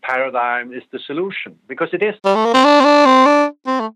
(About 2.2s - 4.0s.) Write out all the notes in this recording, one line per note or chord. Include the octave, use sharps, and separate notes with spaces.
G3
A3
A#3
C4
D4
C4
D4
C4
D4
C4
A3